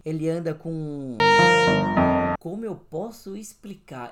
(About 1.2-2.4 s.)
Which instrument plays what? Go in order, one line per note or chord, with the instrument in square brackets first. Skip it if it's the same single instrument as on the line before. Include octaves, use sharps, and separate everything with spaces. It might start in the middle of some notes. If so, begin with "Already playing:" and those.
Already playing: [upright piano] G1 [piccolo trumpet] A#4
[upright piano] F3
G1
F2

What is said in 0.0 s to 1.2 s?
Ele anda com.